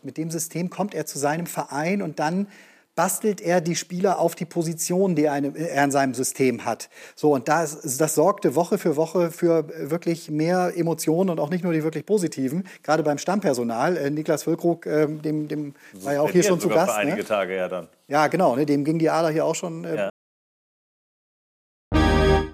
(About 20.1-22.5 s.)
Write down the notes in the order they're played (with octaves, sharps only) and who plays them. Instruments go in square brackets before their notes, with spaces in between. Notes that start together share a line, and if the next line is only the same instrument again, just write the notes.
[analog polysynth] G1 D#2 D#4 G4 G#6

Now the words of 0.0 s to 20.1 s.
Mit dem System kommt er zu seinem Verein und dann bastelt er die Spieler auf die Position, die er in seinem System hat. So, und das, das sorgte Woche für Woche für wirklich mehr Emotionen und auch nicht nur die wirklich positiven. Gerade beim Stammpersonal. Äh, Niklas Füllkrug, äh, dem, dem war ja auch hier schon zu Gast. Für einige ne? Tage ja dann. Ja, genau. Ne, dem ging die Ader hier auch schon äh, Ja.